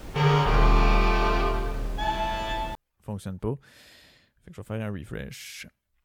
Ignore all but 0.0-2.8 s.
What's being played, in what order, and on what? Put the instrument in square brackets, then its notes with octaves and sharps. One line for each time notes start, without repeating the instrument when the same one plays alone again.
[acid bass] D3 [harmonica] C#4 G#4 A#4
[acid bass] D#1 [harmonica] F3 A3 G4
[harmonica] E4 A5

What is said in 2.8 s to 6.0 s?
ça fonctionne pas. Fait que je vais faire un refresh.